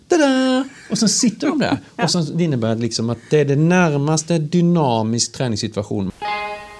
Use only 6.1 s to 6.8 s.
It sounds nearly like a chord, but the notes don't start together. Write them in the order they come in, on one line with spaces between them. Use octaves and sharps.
G#4 D#5 C6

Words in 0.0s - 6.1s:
tada! Och så sitter de där. ja. Och så, det innebär liksom att det är det närmaste dynamisk träningssituation